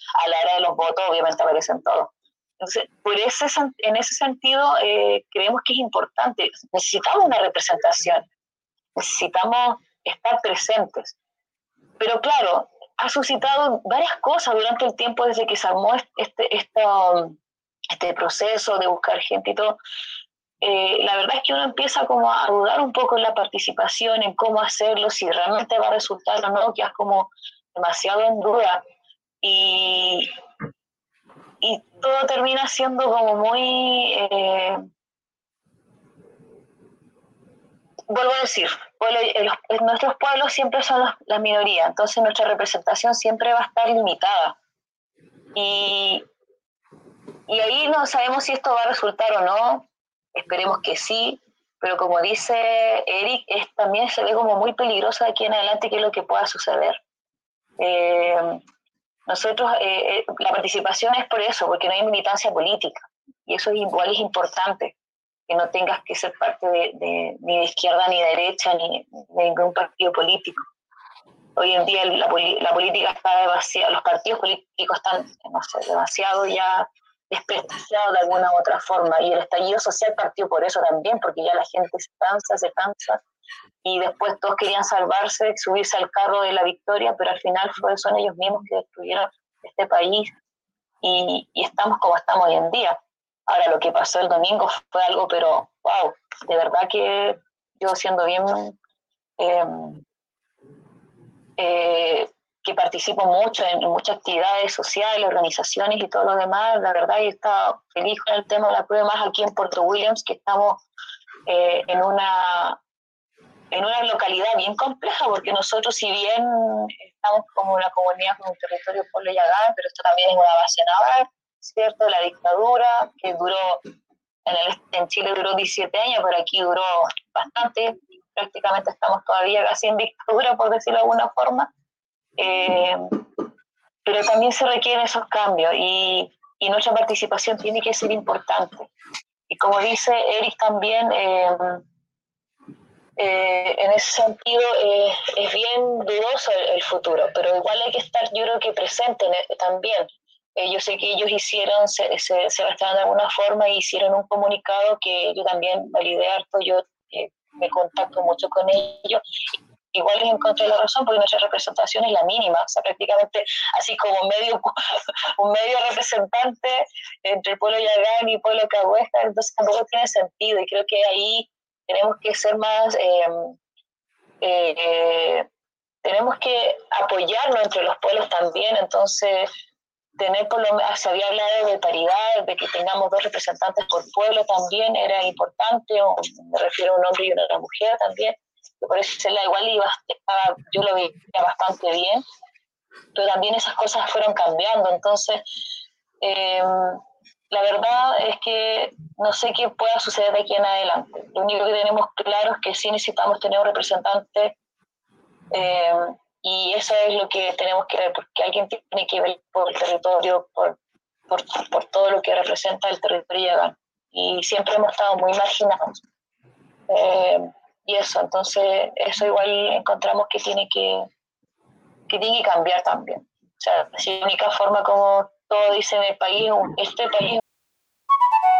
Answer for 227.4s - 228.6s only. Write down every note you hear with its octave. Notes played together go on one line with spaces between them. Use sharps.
C#6
B5
A5
F#5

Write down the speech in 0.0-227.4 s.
A la hora de los votos obviamente aparecen todos. Entonces, por ese, en ese sentido, eh, creemos que es importante, necesitamos una representación, necesitamos estar presentes. Pero claro, ha suscitado varias cosas durante el tiempo desde que se armó este, este, este proceso de buscar gente y todo. Eh, la verdad es que uno empieza como a dudar un poco en la participación, en cómo hacerlo, si realmente va a resultar o no, quedas como demasiado en duda. Y, y todo termina siendo como muy... Eh, vuelvo a decir, nuestros pueblos siempre son la minoría, entonces nuestra representación siempre va a estar limitada. Y, y ahí no sabemos si esto va a resultar o no, Esperemos que sí, pero como dice Eric, es, también se ve como muy peligroso de aquí en adelante qué es lo que pueda suceder. Eh, nosotros, eh, eh, la participación es por eso, porque no hay militancia política, y eso es igual es importante, que no tengas que ser parte de, ni de izquierda ni de derecha, ni de ningún partido político. Hoy en día la, la política está demasiado, los partidos políticos están no sé, demasiado ya desprestigiado de alguna u otra forma. Y el estallido social partió por eso también, porque ya la gente se cansa, se cansa, y después todos querían salvarse, subirse al carro de la victoria, pero al final son ellos mismos que destruyeron este país y, estamos como estamos hoy en día. Ahora, lo que pasó el domingo fue algo, pero wow, de verdad que yo siendo bien em, eh, que participo mucho en, muchas actividades sociales, organizaciones y todo lo demás. La verdad, yo estaba feliz con el tema de la prueba, más aquí en Puerto Williams, que estamos eh, en, una, en una localidad bien compleja, porque nosotros, si bien estamos como una comunidad con un territorio pueblo Yagán, pero esto también es una base naval, ¿cierto? La dictadura, que duró, en, el, en Chile duró 17 años, pero aquí duró bastante, prácticamente estamos todavía casi en dictadura, por decirlo de alguna forma. Eh, pero también se requieren esos cambios y, y, nuestra participación tiene que ser importante. Y como dice Eric también, eh, eh, en ese sentido es bien dudoso el, futuro, pero igual hay que estar, yo creo que presente también. Yo sé que ellos hicieron, se, se, se de alguna forma y hicieron un comunicado que yo también validé harto, yo me contacto mucho con ellos. Igual es en contra de la razón porque nuestra representación es la mínima, o sea, prácticamente así como medio, un medio representante entre el pueblo Yagán y el pueblo Cahuesca, entonces tampoco tiene sentido y creo que ahí tenemos que ser más, em, eh, tenemos que apoyarnos entre los pueblos también, entonces tener por lo menos, se había hablado de paridad, de que tengamos dos representantes por pueblo también era importante, o me refiero a un hombre y una mujer también, por eso la yo lo veía bastante bien, pero también esas cosas fueron cambiando, entonces em, la verdad es que no sé qué pueda suceder de aquí en adelante. Lo único que tenemos claro es que sí necesitamos tener un representante em, y eso es lo que tenemos que ver, porque alguien tiene que ver por el territorio, por, por, por todo lo que representa el territorio Y siempre hemos estado muy marginados. Eh, y eso, entonces eso igual encontramos que tiene que, que, tiene que cambiar también. O sea, es la única forma como todo dice en el país, este país es